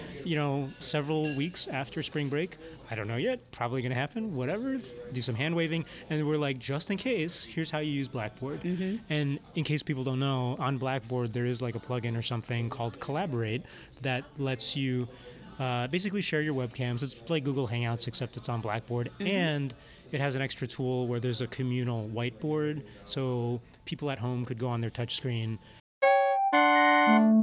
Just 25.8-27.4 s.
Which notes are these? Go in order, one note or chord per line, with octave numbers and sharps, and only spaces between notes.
C#5 G5
D4 F#5 C6
A#6
A3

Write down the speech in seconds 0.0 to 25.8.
you know, several weeks after spring break. I don't know yet. Probably gonna happen. Whatever. Do some hand waving, and we're like, just in case, here's how you use Blackboard. And in case people don't know, on Blackboard there is like a plugin or something called Collaborate that lets you uh, basically share your webcams. It's like Google Hangouts, except it's on Blackboard, and it has an extra tool where there's a communal whiteboard, so people at home could go on their touchscreen